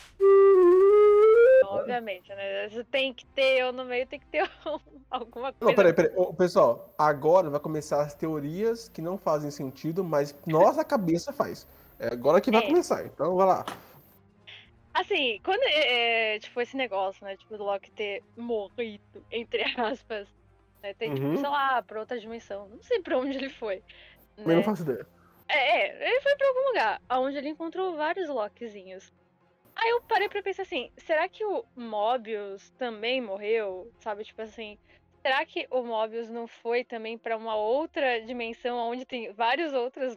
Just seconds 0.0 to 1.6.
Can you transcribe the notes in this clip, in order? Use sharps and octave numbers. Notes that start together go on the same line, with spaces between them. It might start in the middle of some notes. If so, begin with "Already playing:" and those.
G4
F#4
F4
F#4
G4
G#4
A4
A#4
C5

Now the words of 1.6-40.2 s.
Obviamente, né? Você tem que ter, eu no meio tem que ter um- alguma coisa. Não, peraí, peraí. Ô, pessoal, agora vai começar as teorias que não fazem sentido, mas nossa cabeça faz. É agora que vai É. começar, então vai lá. Assim, quando é, é, tipo, esse negócio, né? Tipo, do Loki ter morrido, entre aspas. Né, tem, tipo, Uhum. sei lá, pra outra dimensão. Não sei pra onde ele foi. Eu né? não faço ideia. É, é, ele foi pra algum lugar, onde ele encontrou vários Lokizinhos. Aí eu parei pra pensar assim, será que o Mobius também morreu? Sabe, tipo assim, será que o Mobius não foi também pra uma outra dimensão onde tem vários outros